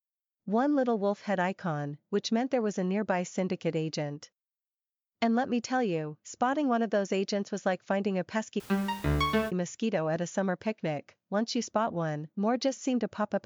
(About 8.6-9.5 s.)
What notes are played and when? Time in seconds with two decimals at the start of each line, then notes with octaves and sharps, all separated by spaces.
8.70 G3
8.88 A#5
9.04 D2
9.20 C#6
9.33 A3